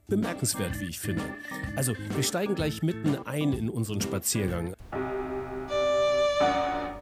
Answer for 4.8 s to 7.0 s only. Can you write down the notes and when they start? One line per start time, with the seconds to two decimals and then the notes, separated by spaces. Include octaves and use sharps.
4.92 B1 C3
5.69 D5
6.40 A#1 F#2 F#5